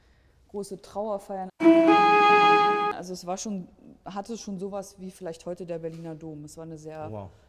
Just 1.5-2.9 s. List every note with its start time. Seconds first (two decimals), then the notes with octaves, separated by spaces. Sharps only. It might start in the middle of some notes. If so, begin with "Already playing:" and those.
1.62 E4
1.91 G#4